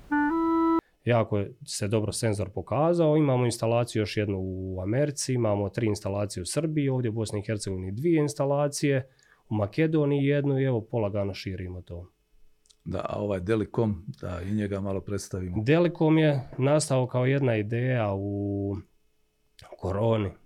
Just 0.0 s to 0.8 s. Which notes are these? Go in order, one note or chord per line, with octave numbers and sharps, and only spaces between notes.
D4
E4